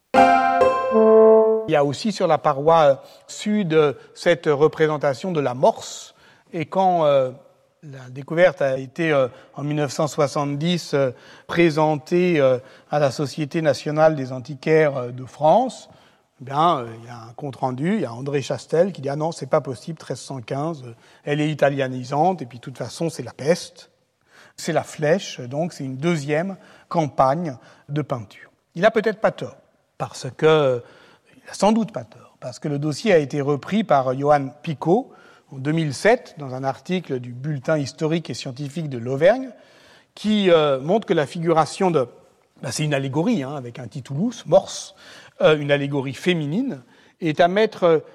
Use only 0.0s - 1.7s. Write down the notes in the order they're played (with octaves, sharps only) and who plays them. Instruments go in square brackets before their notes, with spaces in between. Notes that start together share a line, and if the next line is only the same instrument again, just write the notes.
[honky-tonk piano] C4 F5 G5
C5
[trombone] A3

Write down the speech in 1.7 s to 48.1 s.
y a aussi sur la paroi sud cette représentation de la morse. Et quand euh, la découverte a été euh, en 1970 présentée à la Société nationale des antiquaires de France, eh bien, euh, il y a un compte rendu, il y a André Chastel qui dit ah non, c'est pas possible, 1315, euh, elle est italianisante et puis de toute façon c'est la peste, c'est la flèche, donc c'est une deuxième campagne de peinture. Il a peut-être pas tort parce que il a sans doute pas tort parce que le dossier a été repris par Johan Picot en 2007 dans un article du bulletin historique et scientifique de l'Auvergne qui euh, montre que la figuration de bah, c'est une allégorie hein, avec un titulus, morse, une allégorie féminine, est à mettre